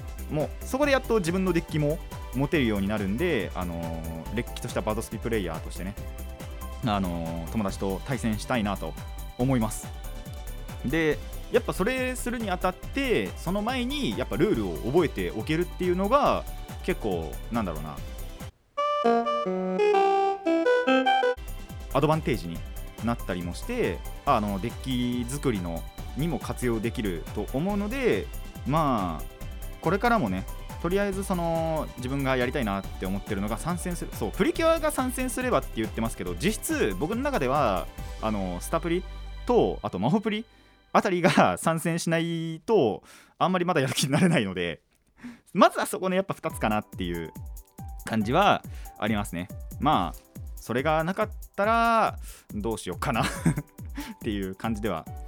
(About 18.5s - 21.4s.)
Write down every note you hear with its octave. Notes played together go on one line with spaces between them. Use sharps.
D5
A#3
D5
F#3
G#4
G4
E4
B4
C4
G5
B4